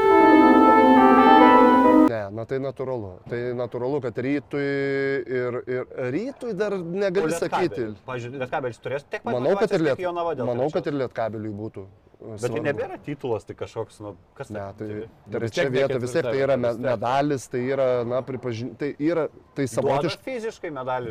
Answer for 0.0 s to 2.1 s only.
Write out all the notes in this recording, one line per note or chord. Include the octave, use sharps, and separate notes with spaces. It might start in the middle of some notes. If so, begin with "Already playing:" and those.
Already playing: G4 A4
E4
D#4
C4
B3
A4
C4
A4
B3
B3 G4
B3
A4
D#4
C4 B4
C4
B3
C4
D#4 B4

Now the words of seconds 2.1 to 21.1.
Ne, na tai natūralu. Tai natūralu, kad rytui ir, ir rytui dar negali sakyti. Pavyzdžiui, Lietkabelis turės tiek pat Manau, kad ir, liet... Manau, kad ir lietkabeliui būtų. Bet tai svarbu. nebėra titulas, tai kažkoks, nu, kas Ne, tai trečia tiek ne vieta vis tiek tai yra me- medalis, tai yra, na, pripažinti, tai yra, tai savotiškai. fiziškai medalį.